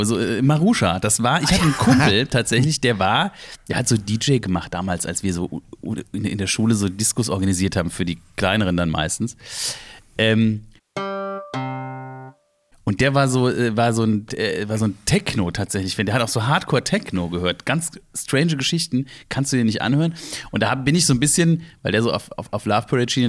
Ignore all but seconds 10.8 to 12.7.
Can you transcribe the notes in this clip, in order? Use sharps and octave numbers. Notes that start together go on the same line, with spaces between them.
G3
C3